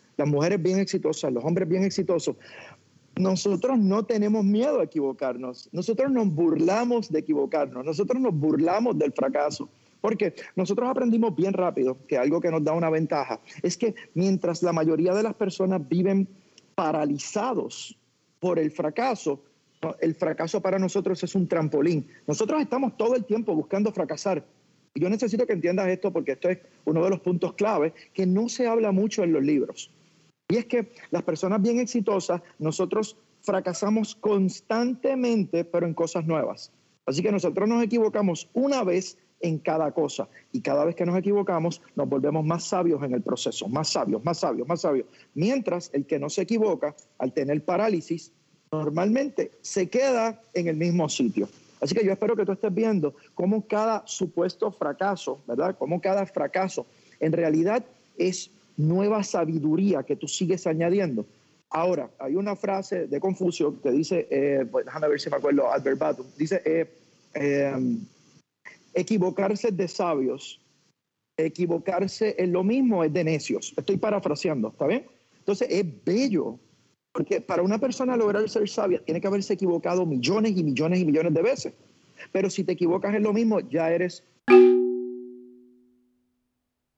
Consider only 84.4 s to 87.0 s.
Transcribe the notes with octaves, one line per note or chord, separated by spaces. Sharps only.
B3 F#4 G5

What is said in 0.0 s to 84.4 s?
las mujeres bien exitosas, los hombres bien exitosos, nosotros no tenemos miedo a equivocarnos, nosotros nos burlamos de equivocarnos, nosotros nos burlamos del fracaso. Porque nosotros aprendimos bien rápido que algo que nos da una ventaja es que mientras la mayoría de las personas viven paralizados por el fracaso, el fracaso para nosotros es un trampolín. Nosotros estamos todo el tiempo buscando fracasar, yo necesito que entiendas esto porque esto es uno de los puntos clave que no se habla mucho en los libros. Y es que las personas bien exitosas, nosotros fracasamos constantemente, pero en cosas nuevas. Así que nosotros nos equivocamos una vez en cada cosa. Y cada vez que nos equivocamos, nos volvemos más sabios en el proceso, más sabios, más sabios, más sabios. Mientras el que no se equivoca, al tener parálisis, normalmente se queda en el mismo sitio. Así que yo espero que tú estés viendo cómo cada supuesto fracaso, ¿verdad? Cómo cada fracaso en realidad es nueva sabiduría que tú sigues añadiendo. Ahora, hay una frase de Confucio que dice, eh, pues déjame ver si me acuerdo, al verbatim, dice, eh, em, equivocarse de sabios, equivocarse en lo mismo es de necios. Estoy parafraseando, ¿está bien? Entonces es bello porque para una persona lograr ser sabia tiene que haberse equivocado millones y millones y millones de veces. Pero si te equivocas en lo mismo, ya eres